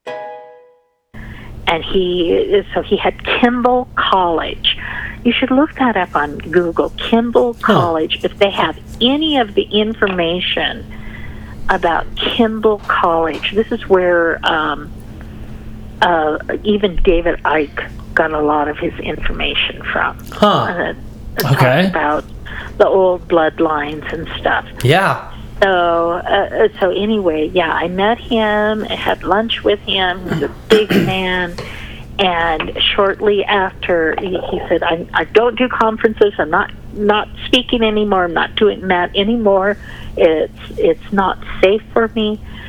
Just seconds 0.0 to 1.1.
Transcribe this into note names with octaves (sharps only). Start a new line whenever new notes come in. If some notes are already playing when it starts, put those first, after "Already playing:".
B4 D#5 G#5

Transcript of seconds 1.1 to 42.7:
And he so he had Kimball College. You should look that up on Google. Kimball College. If they have any of the information about Kimball College, this is where um, uh, even David Icke got a lot of his information from. Huh. Okay. About the old bloodlines and stuff. Yeah. So, uh, so anyway, yeah, I met him. I had lunch with him. He's a big man, and shortly after, he, he said, I, "I don't do conferences. I'm not not speaking anymore. I'm not doing that anymore. It's it's not safe for me."